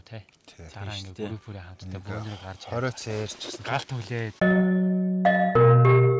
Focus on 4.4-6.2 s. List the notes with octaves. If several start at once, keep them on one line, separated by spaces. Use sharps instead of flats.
F#3 D#5
D#5 F5
B2 A#4
G4